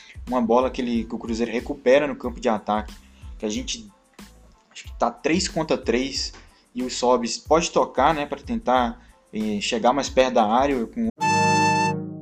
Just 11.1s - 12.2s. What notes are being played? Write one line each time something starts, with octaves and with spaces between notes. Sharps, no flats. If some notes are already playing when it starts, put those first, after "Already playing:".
G#2 D#3 F#3 A5